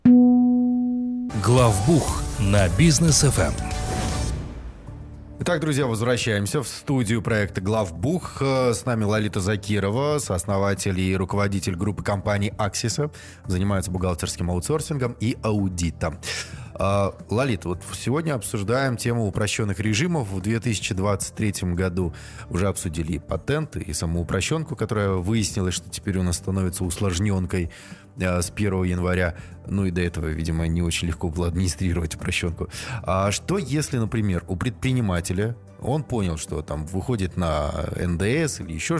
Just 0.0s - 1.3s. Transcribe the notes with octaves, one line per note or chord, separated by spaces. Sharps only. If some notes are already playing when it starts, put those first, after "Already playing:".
B3